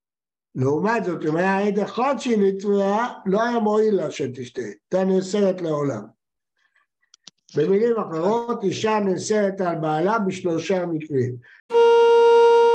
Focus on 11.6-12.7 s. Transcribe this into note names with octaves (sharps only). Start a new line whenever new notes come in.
A#4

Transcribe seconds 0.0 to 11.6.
לעומת זאת, אם היה עד אחד שהיא נטמעה, לא היה מועיל לה שתשתה, הייתה נאסרת לעולם. במילים אחרות, אישה נאסרת על בעלה בשלושה מקרים,